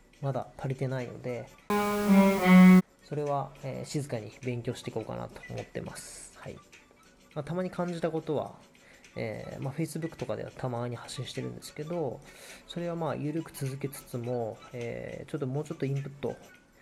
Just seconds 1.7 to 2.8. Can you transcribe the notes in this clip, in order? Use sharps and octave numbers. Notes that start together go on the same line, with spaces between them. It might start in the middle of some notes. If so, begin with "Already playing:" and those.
Already playing: G#3
G3
F#3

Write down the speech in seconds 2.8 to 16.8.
それは、えー静かに勉強していこうかなと思ってます。はいまあ、たまに感じたことは、えーまあ、Facebook とかではたまに発信してるんですけど それはまあ緩く続けつつも、えーちょっともうちょっとインプット